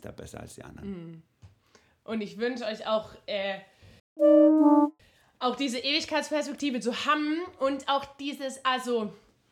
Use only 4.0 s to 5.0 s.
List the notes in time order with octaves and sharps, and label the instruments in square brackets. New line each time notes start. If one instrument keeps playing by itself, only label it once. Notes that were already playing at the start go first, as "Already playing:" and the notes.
[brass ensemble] D#4 [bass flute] D5
[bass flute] D4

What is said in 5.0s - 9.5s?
auch diese Ewigkeitsperspektive zu haben und auch dieses, also